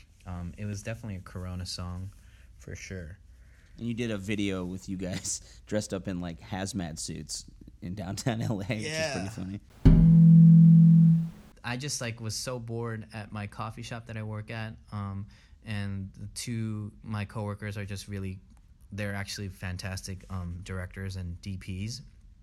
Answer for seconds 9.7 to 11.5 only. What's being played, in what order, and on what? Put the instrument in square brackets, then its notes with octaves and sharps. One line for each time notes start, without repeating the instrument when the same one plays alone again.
[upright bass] E3 G#3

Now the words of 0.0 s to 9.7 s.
Um, it was definitely a Corona song, for sure. And you did a video with you guys dressed up in like hazmat suits in downtown LA, which is pretty funny.